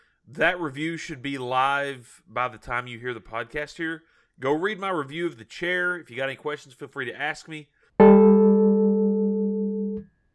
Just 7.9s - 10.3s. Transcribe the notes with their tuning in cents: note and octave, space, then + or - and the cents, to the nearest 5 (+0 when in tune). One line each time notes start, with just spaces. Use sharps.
G3 +25 A4 -5